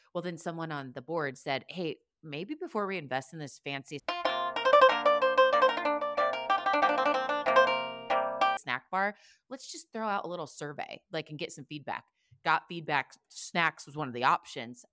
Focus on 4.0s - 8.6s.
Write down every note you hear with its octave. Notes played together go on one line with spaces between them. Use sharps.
F4
C3 A#3 F4
A#4
C5
D5
C5
D3 A#3 A#4
D5
C5
C5
D3 A#3 D5
C5
A#4
F4
D4
D5
C3 F3 A#3 D5
A#4
G4
F4
G4
D4
D3 F3 A#3 G4
D4
C4
D4
C4
D4
C3 F3 A#3
C5
A#4
C3 G3 A#3
G4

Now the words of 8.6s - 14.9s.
snack bar, let's just throw out a little survey, like, and get some feedback. Got feedback. Snacks was one of the options.